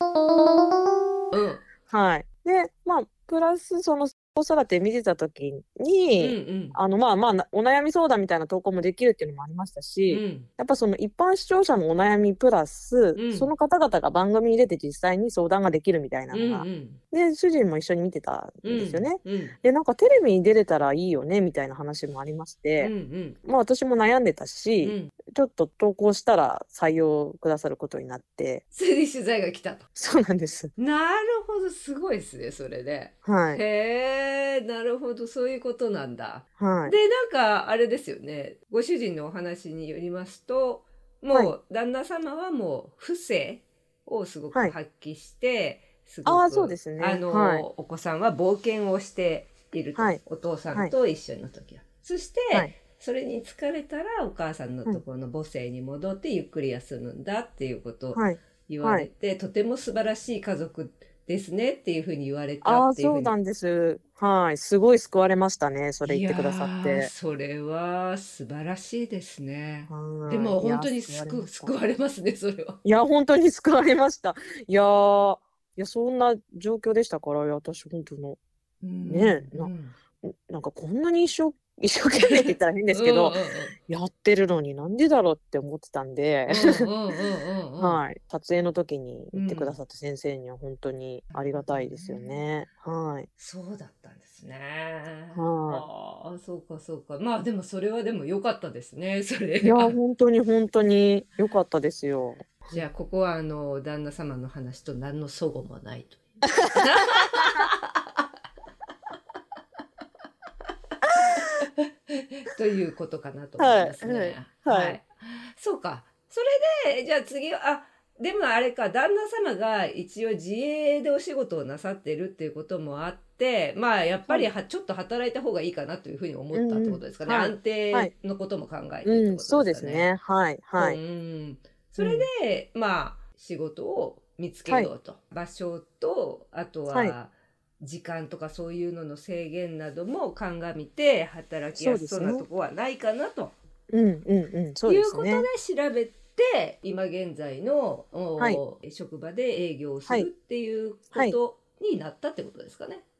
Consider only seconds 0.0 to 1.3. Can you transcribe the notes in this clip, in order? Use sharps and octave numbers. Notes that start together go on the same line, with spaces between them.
F4
D#4
E4
D#4
E4
F4
F#4
G4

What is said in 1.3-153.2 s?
うん。はい。で、まあ、プラス、その、子育て見てた時うんに、うん。あの、まあまあな、お悩み相談みたいな投稿もできるっていうのもありましたうし、ん。やっぱその一般視聴者のお悩みプラス、うんその方々が番組に出て実際に相談ができるみたいなうんのが、うん。で、主人も一緒に見てたんですよね。うん。で、なんかテレビに出れたらいいよね、みたいな話もありましうんて、うん。まあ私も悩んでたうし、ん。ちょっと投稿したら採用くださることになって、それで取材が来たと。そうなんです。なるほど、すごいですね、それで。はい。へえ、なるほど、そういうことなんだ。はい。で、なんか、あれですよね。ご主人のお話によりますと、もはう、旦那様はもう、不正をすごくはい発揮して、すごく、ああ、そうですね。あの、はい。お子さんは冒険をしていると、はいお父さんと一緒の時は。そして、はいそれに疲れたらお母さんのところの母性に戻ってゆっくり休むんだっていうことをはい。言われて、とても素晴らしい家族ですねっていうふうに言われたっていうそううなんです。はい。すごい救われましたね。それ言ってくださっいやーて。それは素晴らしいですね。はいでも本当に救う救われますね、それは。いや、本当に救われました。いやー、いや、そんな状況でしたから、私、本当の、ねうんなんかこんなに一生、一生懸命って言ったら変ですけど、うんうんやってるのになんでだろうって思ってたんで。撮影の時に言ってくださった先生には本当にありがたいですよね。はい。そうだったんですね。はああ、そうかそうか。まあでもそれはでも良かったですね、それ。いや、本当に本当に良かったですよ。じゃあここはあの旦那様の話と何の齟齬もないと。ということかなと思いますね。はいはいはいそうか。それでじゃあ次はあでもあれか旦那様が一応自営でお仕事をなさってるっていうこともあってまあやっぱりはちょっと働いた方がいいかなというふうに思ったってことですかね。うんうんはい安定のことも考えてってことうん、ですかね。そうですね。はい、はい。うんそれで、まあ仕事を見つけようと、場所とあとはいは時間とかそういうのの制限なども鑑みて働きやすそうなとこはないかなとうん、うん、うん、そうですいうことでね。調べて今現在の、おはい職場で営業をするっていうこはいとになったってことですかね。